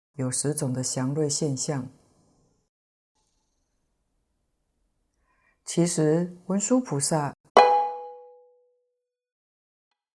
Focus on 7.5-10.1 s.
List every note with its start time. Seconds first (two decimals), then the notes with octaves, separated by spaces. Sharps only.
7.57 B4 G#5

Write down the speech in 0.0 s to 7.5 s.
有十种的祥瑞现象。其实文殊菩萨